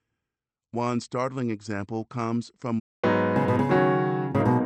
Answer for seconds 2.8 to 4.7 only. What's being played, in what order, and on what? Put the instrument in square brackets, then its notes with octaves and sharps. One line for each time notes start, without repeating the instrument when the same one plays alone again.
[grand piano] G#2 F#3 B3 D#4
[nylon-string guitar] C#3
B2
C#3
[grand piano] D#3 F#3 C#4 F#4
[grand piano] G#2 F#3 A#3 D#4 [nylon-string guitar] C#3
[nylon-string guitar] B2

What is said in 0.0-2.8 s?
One startling example comes from